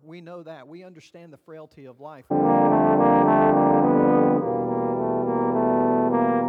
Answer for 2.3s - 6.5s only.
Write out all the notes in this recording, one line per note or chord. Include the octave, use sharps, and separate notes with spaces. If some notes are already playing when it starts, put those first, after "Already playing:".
Already playing: F2 D3 G3
A#3
A3
A#3
A3
A#3
B3
E2 B2 G3 A#3
A#3
A3
A#3
A3
A#3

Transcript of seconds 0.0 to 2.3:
We know that. We understand the frailty of life.